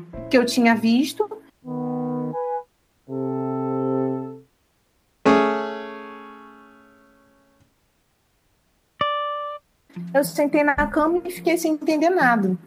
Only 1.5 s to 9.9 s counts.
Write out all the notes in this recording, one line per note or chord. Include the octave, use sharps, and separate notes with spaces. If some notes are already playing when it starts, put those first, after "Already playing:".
D#3 B3
B4 G#5
C3 A4
A3 C#4 G#4
D5